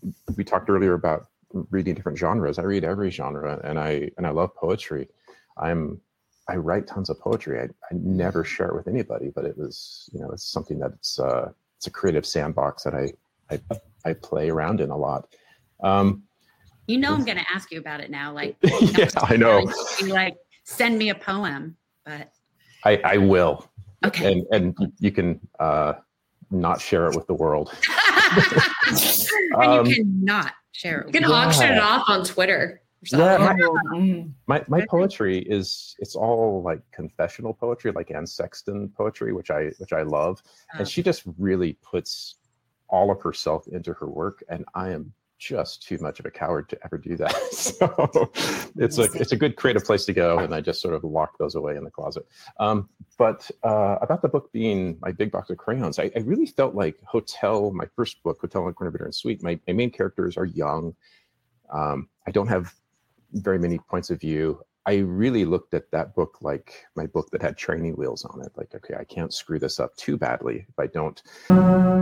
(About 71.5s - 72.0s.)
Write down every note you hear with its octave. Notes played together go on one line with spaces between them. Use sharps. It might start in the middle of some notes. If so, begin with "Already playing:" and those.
Already playing: F#3